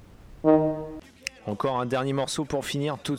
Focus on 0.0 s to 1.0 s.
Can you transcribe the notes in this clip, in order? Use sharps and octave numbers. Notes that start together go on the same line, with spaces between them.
D#3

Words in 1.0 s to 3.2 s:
Encore un dernier morceau pour finir, tout de